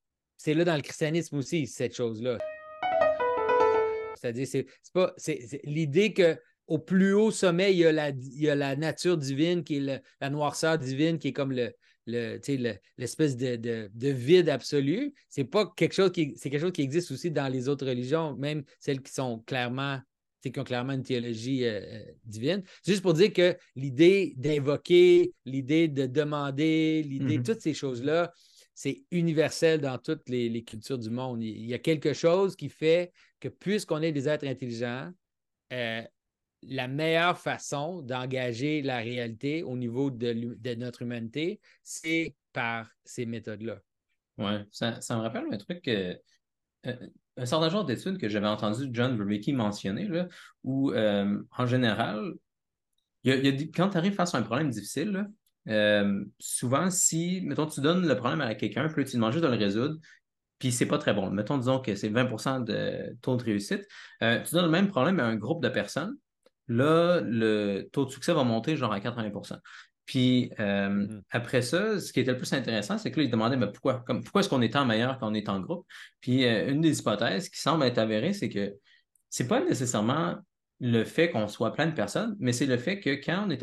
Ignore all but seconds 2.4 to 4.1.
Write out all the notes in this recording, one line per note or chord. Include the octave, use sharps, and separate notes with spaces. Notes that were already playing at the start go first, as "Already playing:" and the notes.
Already playing: D#5
F#5
E5
D#5
B4
A4
B4
A4
A4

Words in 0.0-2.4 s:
c'est là dans le christianisme aussi, cette chose-là.